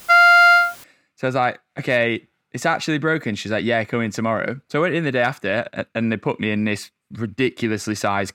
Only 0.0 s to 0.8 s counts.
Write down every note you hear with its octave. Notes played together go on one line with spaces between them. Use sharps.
F5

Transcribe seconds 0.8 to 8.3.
So I was like, okay, it's actually broken. She's like, yeah, come in tomorrow. So I went in the day after, and they put me in this ridiculously sized